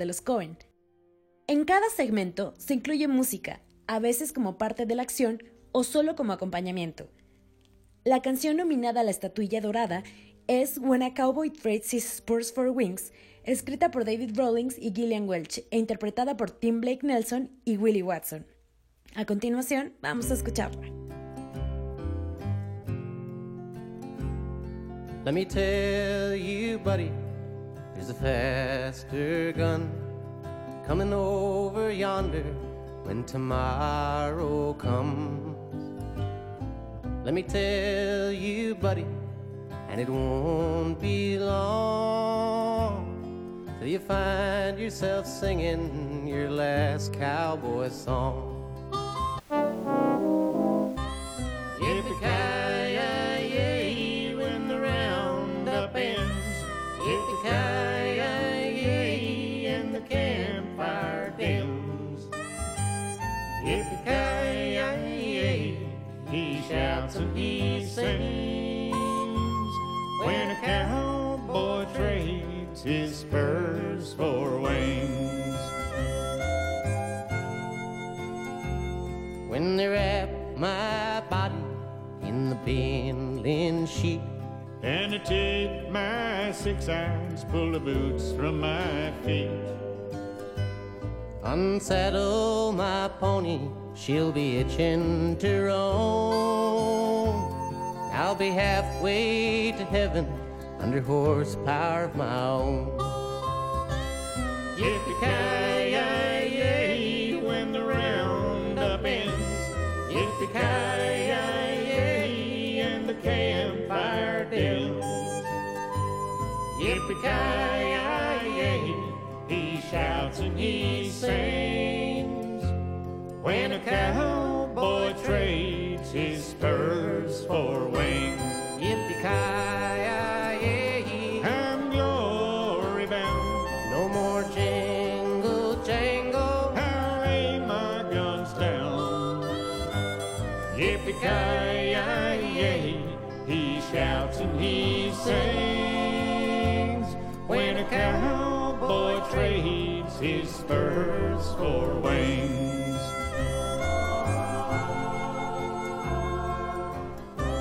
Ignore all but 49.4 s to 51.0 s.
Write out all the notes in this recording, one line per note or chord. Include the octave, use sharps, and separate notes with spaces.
A2 F#3 A3 D4
C3 D#3 F#3 B3 C#4 D#4
G3 C4 D#4
D#3 G#3 C4 E4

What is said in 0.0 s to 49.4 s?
los Cohen. En cada segmento se incluye música, a veces como parte de la acción o solo como acompañamiento. La canción nominada a la estatuilla dorada es When a Cowboy Trades His Spurs for Wings, escrita por David Rawlings y Gillian Welch e interpretada por Tim Blake Nelson y Willie Watson. A continuación, vamos a escucharla. Let me tell you, buddy, there's a faster gun coming over yonder when tomorrow comes. Let me tell you, buddy, and it won't be long till you find yourself singing your last cowboy song.